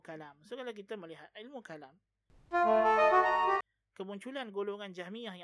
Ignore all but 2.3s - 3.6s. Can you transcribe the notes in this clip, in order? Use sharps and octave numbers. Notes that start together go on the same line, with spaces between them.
F4
A3
A4
D#5
F#4
A#5
G4